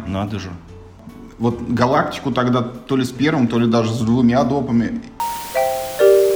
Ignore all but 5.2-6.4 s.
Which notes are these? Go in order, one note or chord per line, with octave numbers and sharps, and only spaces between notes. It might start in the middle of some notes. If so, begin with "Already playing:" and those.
Already playing: A#5
C5 E5 G5
G4 A#4 D5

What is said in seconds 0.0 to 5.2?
Надо же. Вот галактику тогда то ли с первым, то ли даже с двумя допами.